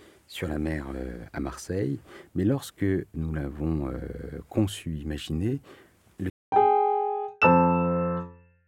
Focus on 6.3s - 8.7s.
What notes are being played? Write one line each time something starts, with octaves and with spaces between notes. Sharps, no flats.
G#4 G5
F2 C5 A5 E6 E7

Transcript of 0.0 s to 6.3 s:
sur la mer euh, à Marseille. Mais lorsque nous l'avons euh, conçu, imaginé, le